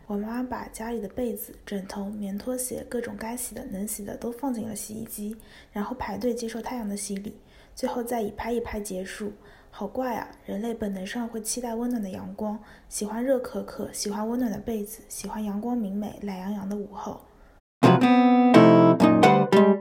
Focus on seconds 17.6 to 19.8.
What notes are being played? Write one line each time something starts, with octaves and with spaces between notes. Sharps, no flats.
C#2 C3 F3 F#3 B4
B3 C4
C3 F3 A3 D#4 E4
F#2 A#2 D#4
D2 G3 B4 C5 F#5 C6
G3 G#3